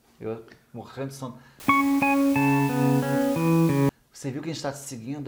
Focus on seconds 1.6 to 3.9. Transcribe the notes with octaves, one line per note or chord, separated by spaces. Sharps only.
C#4 C#6
C#4 G#5
C#3 A5
B3
C#4
E3
C#3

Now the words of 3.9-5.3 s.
Você viu quem está te seguindo?